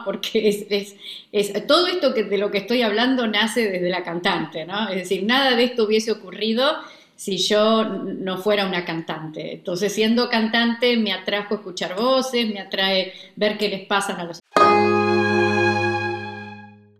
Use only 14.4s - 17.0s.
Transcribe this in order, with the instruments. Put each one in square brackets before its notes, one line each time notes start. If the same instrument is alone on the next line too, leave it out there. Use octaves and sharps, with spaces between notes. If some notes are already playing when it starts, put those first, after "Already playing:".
[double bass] G#2 G#3 [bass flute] F4 [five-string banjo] G#4 [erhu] G#5